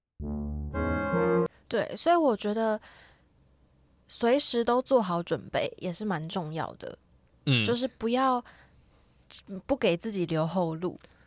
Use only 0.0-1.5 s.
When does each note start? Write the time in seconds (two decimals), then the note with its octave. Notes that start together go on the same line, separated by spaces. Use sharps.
0.20 D2
0.74 E2 G#2 C#4 C5
1.13 F3 A#4